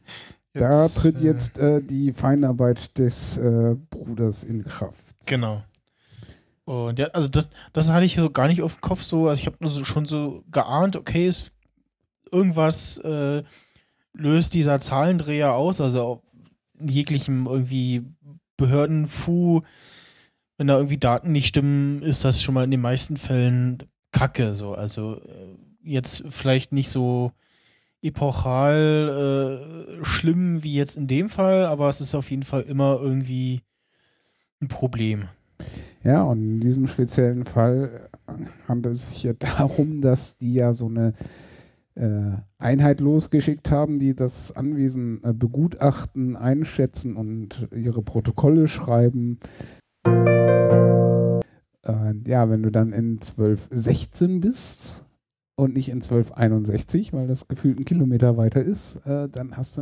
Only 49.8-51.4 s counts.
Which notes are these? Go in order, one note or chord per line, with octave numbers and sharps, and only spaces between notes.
A#2 F3 F4
D5
C5
A#2 F3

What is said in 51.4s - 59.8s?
Äh, ja, wenn du dann in 1216 bist und nicht in 1261, weil das gefühlt ein Kilometer weiter ist, äh, dann hast du